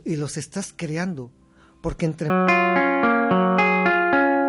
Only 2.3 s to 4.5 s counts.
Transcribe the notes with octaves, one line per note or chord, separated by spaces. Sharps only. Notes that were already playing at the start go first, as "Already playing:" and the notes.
Already playing: F#3
F4
C#4
A#3
F#3
G#4
F4
C#4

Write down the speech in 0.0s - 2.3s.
y los estás creando. Porque entre